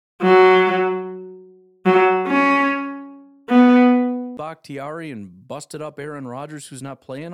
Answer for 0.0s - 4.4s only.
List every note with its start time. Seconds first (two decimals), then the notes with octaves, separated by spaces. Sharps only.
0.23 F#3
1.86 F#3
2.27 C#4
3.49 B3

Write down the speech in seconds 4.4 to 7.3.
Bakhtiari and busted up Aaron Rodgers, who's not playing